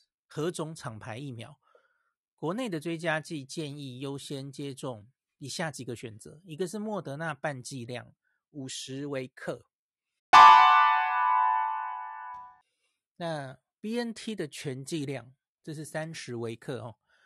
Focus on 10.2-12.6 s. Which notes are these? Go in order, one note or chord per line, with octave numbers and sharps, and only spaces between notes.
F#5 G#5 A5 B5 C6 D6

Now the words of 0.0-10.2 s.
何种厂牌疫苗，国内的追加剂建议优先接种以下几个选择：一个是莫德纳半剂量五十微克。